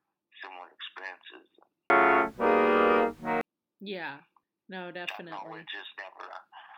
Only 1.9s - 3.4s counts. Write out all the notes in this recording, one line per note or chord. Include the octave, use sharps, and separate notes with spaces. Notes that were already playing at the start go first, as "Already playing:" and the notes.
Already playing: C#3 F#3 A3 C#4 F4
B2 G3 A#3 D#4 G#4
D#3 F#3 A#3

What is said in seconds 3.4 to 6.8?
Yeah. No, That definitely. knowledge is never.